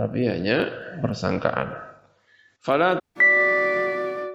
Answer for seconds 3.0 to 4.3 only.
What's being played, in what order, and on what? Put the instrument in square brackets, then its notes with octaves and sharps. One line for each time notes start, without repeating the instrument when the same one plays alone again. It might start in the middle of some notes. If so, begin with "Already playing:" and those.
[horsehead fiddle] F#4 D5 [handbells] B6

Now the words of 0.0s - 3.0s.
tapi hanya persangkaan. Fala